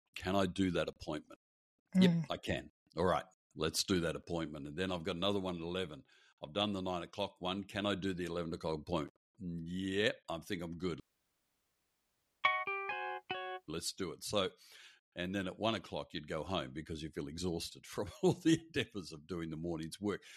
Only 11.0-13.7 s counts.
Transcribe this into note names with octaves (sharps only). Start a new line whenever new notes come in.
D#5 F#5 C#6
G4
F#4 C5 G#5
F#4 C#5